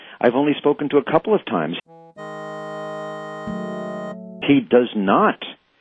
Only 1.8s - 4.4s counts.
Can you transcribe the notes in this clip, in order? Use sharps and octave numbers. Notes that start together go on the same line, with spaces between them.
E3
D#3 G#3 D#5
F#3 A3